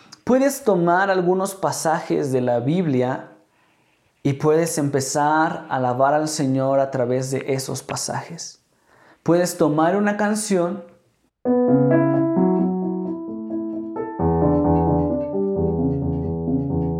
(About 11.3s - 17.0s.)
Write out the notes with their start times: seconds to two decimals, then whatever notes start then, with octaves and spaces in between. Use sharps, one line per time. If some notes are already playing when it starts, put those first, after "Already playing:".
11.45 B3
11.68 C#3
11.91 E4
12.14 E4
12.36 F#3
12.59 F#3
12.82 E4
13.05 E4
13.28 A3
13.50 E4
13.73 E4
13.96 A4
14.19 E2
14.42 D3
14.64 E2
14.87 D3
15.10 D4
15.33 G3
15.56 E2
15.78 C#3
16.02 E2
16.24 E2
16.47 C#3
16.70 E2